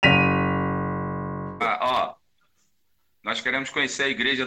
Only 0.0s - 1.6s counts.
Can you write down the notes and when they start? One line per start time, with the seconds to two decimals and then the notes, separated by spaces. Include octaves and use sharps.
0.03 F#1 B6 D#7 F7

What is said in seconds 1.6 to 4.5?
Ah, ó, nós queremos conhecer a igreja